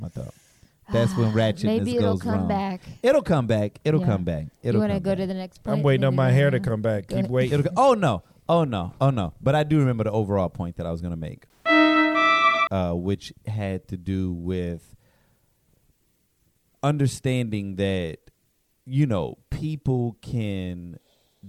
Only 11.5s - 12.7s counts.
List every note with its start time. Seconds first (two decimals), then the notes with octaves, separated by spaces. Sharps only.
11.66 D#4 E5
12.13 E5 D6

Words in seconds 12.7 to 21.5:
uh, which had to do with understanding that you know people can